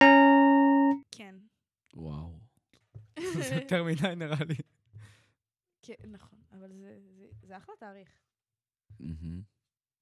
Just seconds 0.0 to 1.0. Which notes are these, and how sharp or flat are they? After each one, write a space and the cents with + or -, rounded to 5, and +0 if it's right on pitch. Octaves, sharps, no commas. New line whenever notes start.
C#4 +0 A#5 -15